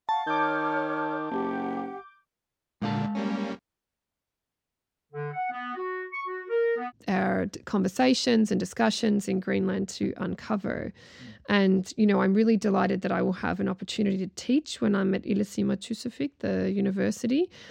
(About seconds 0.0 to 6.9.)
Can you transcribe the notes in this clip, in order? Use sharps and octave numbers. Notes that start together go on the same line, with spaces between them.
F5 F#5 A5 C#6
D#3 C#5 D6 F6 G6
F#1 G4 F#5
A#2 D3 G#3 F5 A5
G3 A#3 C#4
D3
F#5
B3
F#4
C#6
F#4
A#4
B3